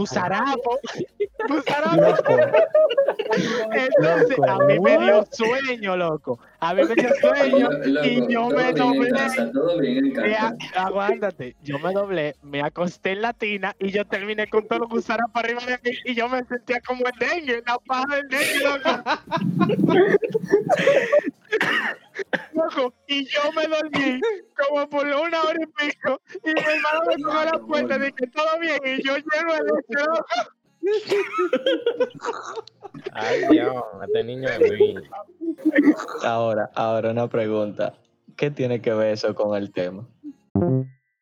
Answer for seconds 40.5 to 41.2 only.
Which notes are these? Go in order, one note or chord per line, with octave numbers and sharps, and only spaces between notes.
G2
F3
C3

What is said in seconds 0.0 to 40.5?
gusarapo. Gusarapo. Entonces, a mí me dio sueño, loco. A mí me dio sueño Loco, y yo todo me bien en doblé. casa, todo bien en Me casa. a- aguántate, yo me doblé, me acosté en la tina y yo terminé con todos los para arriba de mí y yo me sentía como el dengue, la paja del dengue, loco. Loco, y yo me dormí como por una hora y pico y mi hermano me tocó la puerta y dije todo bien y yo de leche, loco. Ay, Dios, este niño es mío. Ahora, ahora una pregunta. ¿Qué tiene que ver eso con el tema?